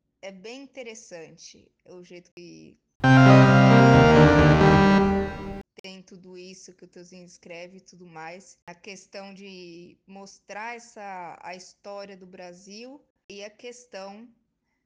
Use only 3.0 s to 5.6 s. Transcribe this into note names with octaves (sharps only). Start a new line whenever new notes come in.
C3 G5
F5
G3 D#5
F5
C3
A#3
D#2
D3
D#2
G3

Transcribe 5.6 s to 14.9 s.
tem tudo isso que o Teuzinho escreve e tudo mais. A questão de mostrar essa a história do Brasil e a questão